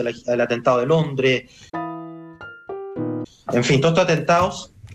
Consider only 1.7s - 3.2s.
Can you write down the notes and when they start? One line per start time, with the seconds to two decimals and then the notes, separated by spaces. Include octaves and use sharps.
1.73 E3 F5 B5 D#6 A6
2.41 F6
2.69 G4
2.96 A#2 D#3 B3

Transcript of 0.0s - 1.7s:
el, atentado de Londres,